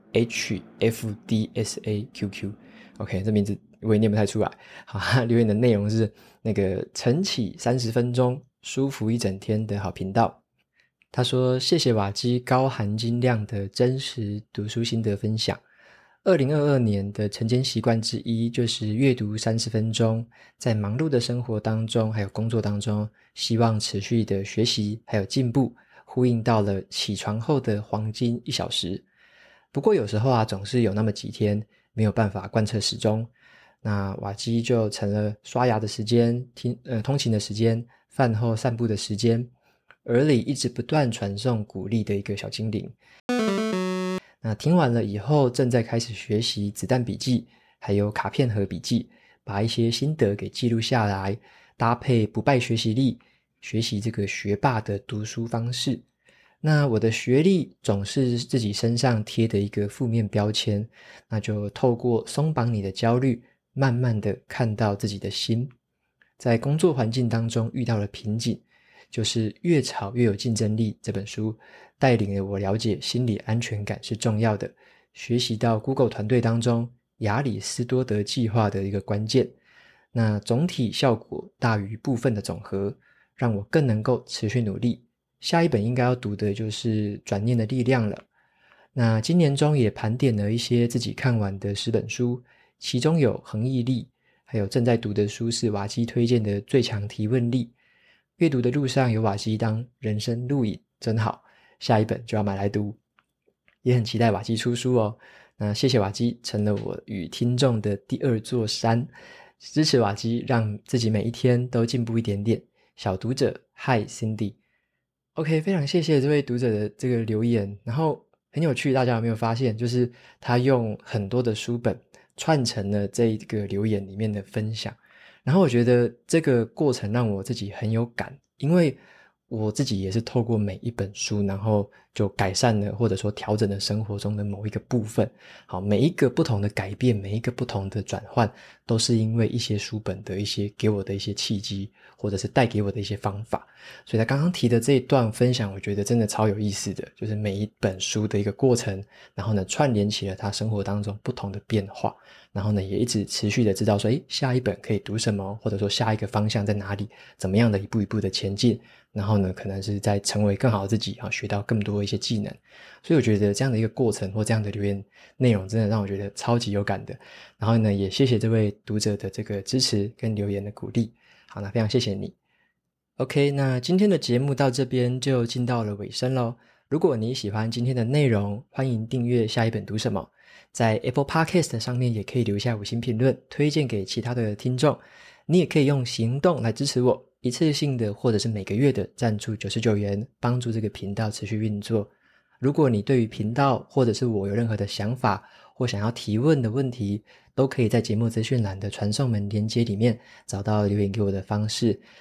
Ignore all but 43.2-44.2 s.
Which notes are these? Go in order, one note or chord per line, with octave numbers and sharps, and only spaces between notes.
B3
A3
G3
A3
F#3